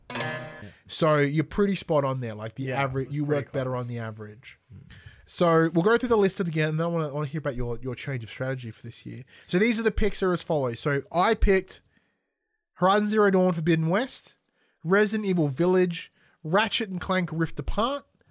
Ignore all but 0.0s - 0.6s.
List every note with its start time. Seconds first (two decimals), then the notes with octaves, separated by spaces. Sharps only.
0.10 B3
0.15 A#2
0.20 D#3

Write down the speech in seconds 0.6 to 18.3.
So you're pretty spot on there. Like the Yeah, average, you work better on the average. So we'll go through the list again, and then I want to, want to hear about your, your change of strategy for this year. So these are the picks are as follows. So I picked Horizon Zero Dawn Forbidden West, Resident Evil Village, Ratchet and Clank Rift Apart,